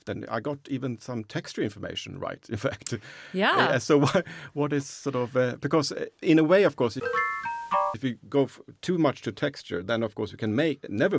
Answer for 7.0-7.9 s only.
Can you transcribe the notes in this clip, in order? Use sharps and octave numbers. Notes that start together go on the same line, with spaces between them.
A#4 B4 G6
C#6 E6 A6 C7
A#5 G6
D5 G5 A#5 B5 C#6 D6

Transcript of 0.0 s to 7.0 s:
Then I got even some texture information right. In fact, Yeah. Uh, so why, what is sort of uh, because uh, in a way, of course,